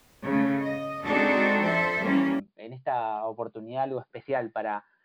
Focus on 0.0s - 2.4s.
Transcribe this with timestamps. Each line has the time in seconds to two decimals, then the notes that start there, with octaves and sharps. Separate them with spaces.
0.23 C#3 A3
0.63 D#5
1.04 G#3 C4 D4 D#4 F#4 A4
1.60 F3 A4 C5 E5
2.01 E3 G3 A#3 C#4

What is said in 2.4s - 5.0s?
en esta oportunidad algo especial para,